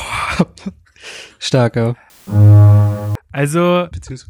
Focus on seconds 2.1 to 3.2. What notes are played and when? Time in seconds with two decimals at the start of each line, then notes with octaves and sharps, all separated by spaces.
2.31 G#2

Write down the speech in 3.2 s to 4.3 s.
Also,